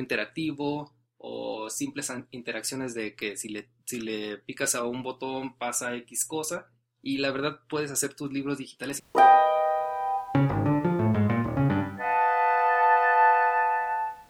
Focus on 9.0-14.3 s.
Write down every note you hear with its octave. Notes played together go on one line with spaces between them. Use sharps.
B4 D#5 G5
C#3
G#1
D3
F3
A2
G#2
A#2
D#1
C#3
G2
B4 D#5 F5 F#5 A5